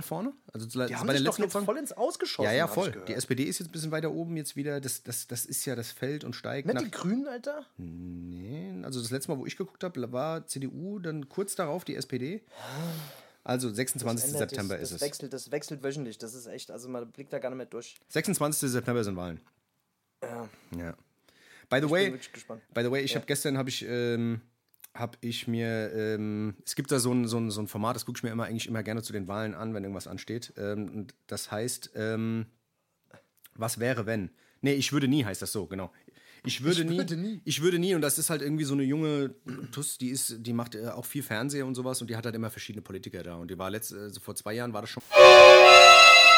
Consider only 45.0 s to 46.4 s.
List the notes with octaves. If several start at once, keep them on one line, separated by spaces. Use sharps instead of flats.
F#4 C5 D5 D#5 G#5
E5 F5 E6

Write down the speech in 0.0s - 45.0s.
vorne. Also Die haben bei sich doch jetzt voll ins Ausgeschossen. Ja, ja, ich voll. Die SPD ist jetzt ein bisschen weiter oben jetzt wieder. Das, das, das ist ja das Feld und steigt Nicht nach. die Grünen, Alter? Nee, also das letzte Mal, wo ich geguckt habe, war CDU, dann kurz darauf die SPD. Also 26. Ändert September das, ist das es. Wechselt, das wechselt wöchentlich. Das ist echt, also man blickt da gar nicht mehr durch. 26. September sind Wahlen. Ja. Ja. By the way, wirklich gespannt. by the way, ich Ja. habe gestern habe ich ähm, habe ich mir ähm, es gibt da so ein, so ein, so ein Format, das gucke ich mir immer eigentlich immer gerne zu den Wahlen an, wenn irgendwas ansteht. Ähm, das heißt, ähm, was wäre wenn? Nee, ich würde nie heißt das so, genau. Ich würde, Ich nie, würde nie. Ich würde nie und das ist halt irgendwie so eine junge Tuss, die ist, die macht äh, auch viel Fernseher und sowas und die hat halt immer verschiedene Politiker da und die war letzt, also vor zwei Jahren war das schon